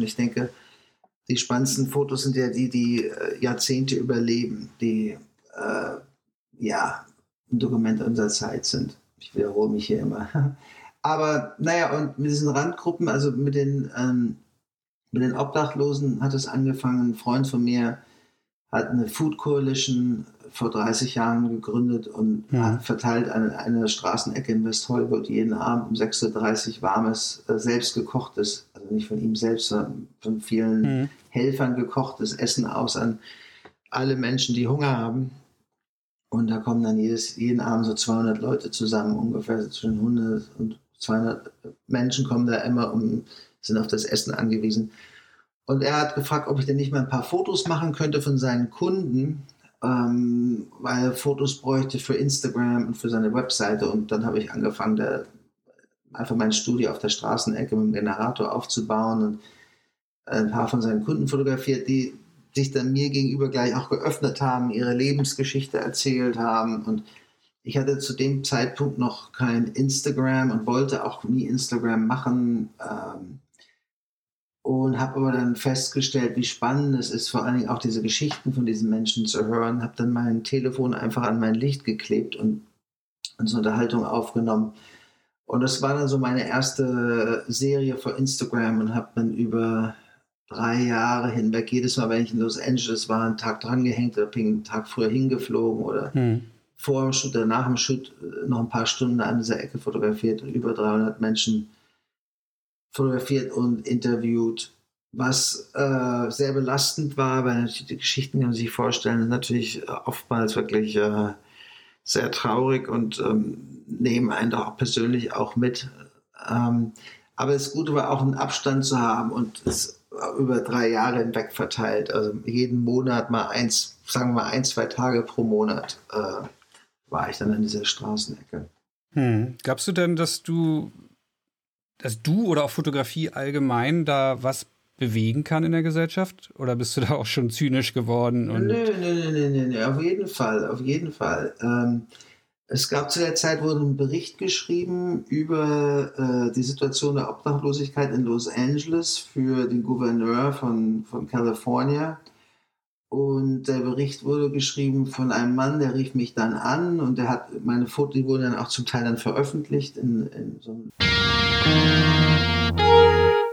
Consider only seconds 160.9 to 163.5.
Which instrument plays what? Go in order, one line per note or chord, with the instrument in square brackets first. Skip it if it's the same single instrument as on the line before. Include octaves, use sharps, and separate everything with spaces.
[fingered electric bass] D1 C#2 F#2 [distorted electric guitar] A#3
[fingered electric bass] F2 E3 B3 [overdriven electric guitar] D#3
[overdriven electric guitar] G#4 [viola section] A#4